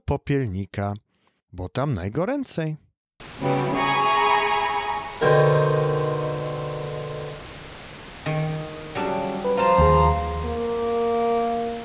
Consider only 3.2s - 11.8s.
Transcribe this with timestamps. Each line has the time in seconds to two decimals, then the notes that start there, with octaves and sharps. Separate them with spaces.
3.40 C#3 F#3 G3 B3 E4
3.74 G#4 E5 G#5 A#5 B5 C#6
5.21 B2 D3 C4 D#4 A#4
8.26 D#3
8.95 C#3 F#3 G3 D4
9.45 B4
9.57 F3 F4 C5 F5 A5 A#5
9.78 D#2 G#4
10.45 A#3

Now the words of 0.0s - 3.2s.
popielnika, bo tam najgoręcej.